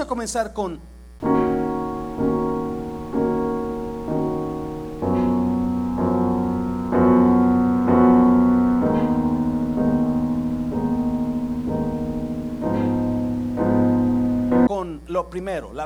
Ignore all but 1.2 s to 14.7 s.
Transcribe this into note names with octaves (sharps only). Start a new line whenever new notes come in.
D#3 A#3 C#4 F#4
D#3 A#3 C#4 F#4
D#3 A#3 C#4 F#4
D#3 A#3 C#4 F#4
F#2 F3 B3 F#4
F#2 F3 B3 F#4
F#2 F3 B3 F#4
F#2 F3 B3 F#4
D#2 D#3 G#3 B3 D#4
D#2 D#3 G#3 B3 D#4
D#2 D#3 G#3 B3 D#4
D#2 D#3 G#3 B3 D#4
G#2 F3 B3 D#4
G#2 F3 B3 D#4
F3 B3 D#4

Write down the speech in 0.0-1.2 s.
a comenzar con